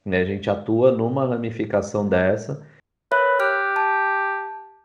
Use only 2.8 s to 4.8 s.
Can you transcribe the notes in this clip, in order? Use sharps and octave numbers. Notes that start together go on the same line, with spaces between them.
A#4 B4 C#5 E5
G4 F6 F#6
A5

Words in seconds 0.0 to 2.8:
Né? A gente atua numa ramificação dessa.